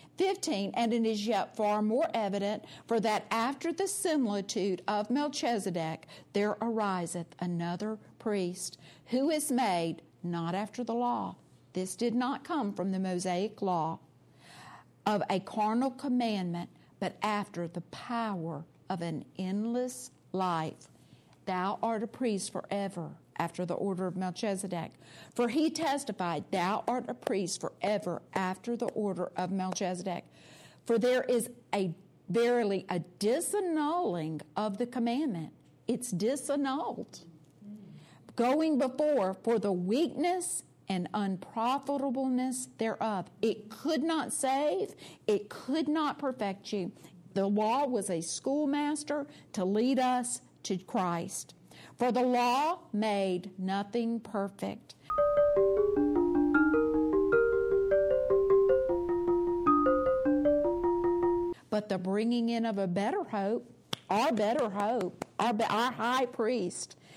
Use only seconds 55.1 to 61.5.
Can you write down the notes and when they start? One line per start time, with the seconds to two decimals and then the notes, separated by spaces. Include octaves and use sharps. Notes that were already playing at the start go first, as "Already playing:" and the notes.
Already playing: D#6
55.18 D5
55.37 D5
55.56 G4
55.77 G#4
55.97 D4
56.15 F4
56.35 D4
56.54 D#4 F6
56.74 A#4
56.94 D#4
57.13 G4
57.32 A#4 F6
57.52 G4
57.71 G4
57.91 D5
58.11 C5
58.30 G4
58.50 G4
58.69 C5
58.89 F4
59.09 F4
59.28 F4
59.47 F4
59.66 D4 D#6
59.86 C5
60.06 C5
60.25 D4
60.45 D5
60.64 F4
60.84 F4
61.04 F4
61.23 F4